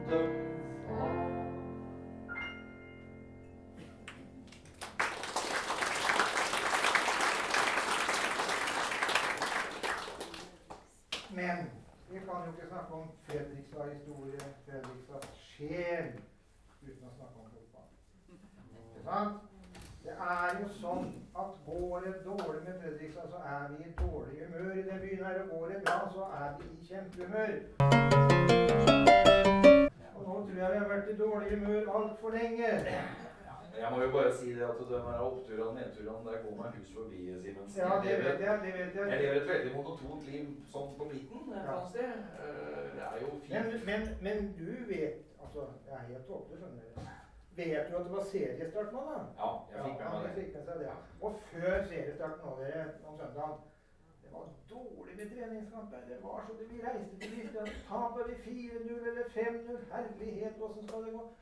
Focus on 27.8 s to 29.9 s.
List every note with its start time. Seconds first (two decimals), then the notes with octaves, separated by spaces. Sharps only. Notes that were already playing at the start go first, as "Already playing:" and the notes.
Already playing: C#3
27.92 A#3
28.11 C#3
28.30 F3
28.49 A#3
28.69 C#2
28.87 C#4 E5
29.07 G3 F5
29.25 G3 E5
29.45 G3
29.64 C#4 D5